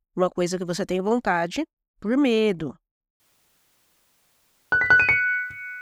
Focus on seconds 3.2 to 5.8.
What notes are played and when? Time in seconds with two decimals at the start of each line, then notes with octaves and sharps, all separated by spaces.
4.72 F#6
4.81 B6
4.90 F#6
5.00 D#7
5.09 C#7